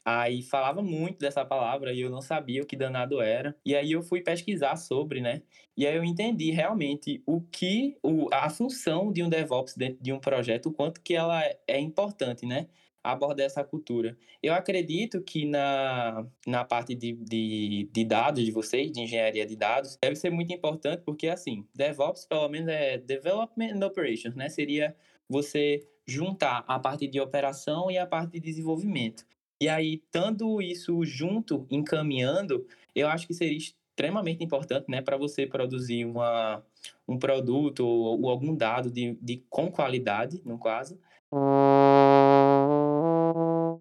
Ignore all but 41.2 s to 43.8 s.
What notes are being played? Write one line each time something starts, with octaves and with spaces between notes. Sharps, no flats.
C#3
D3
E3
E3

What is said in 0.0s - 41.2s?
aí falava muito dessa palavra e eu não sabia o que danado era, e aí eu fui pesquisar sobre, né, e aí eu entendi realmente o que, o, a função de um DevOps dentro de um projeto, o quanto que ela é importante, né, abordar essa cultura. Eu acredito que na, na parte de, de, de, dados de vocês, de engenharia de dados, deve ser muito importante, porque assim, DevOps pelo menos é Development and Operations, né? Seria você juntar a parte de operação e a parte de desenvolvimento. E aí, tanto isso junto, encaminhando, eu acho que seria extremamente importante, né, para você produzir uma, um produto ou, ou algum dado de, de, com qualidade, no caso,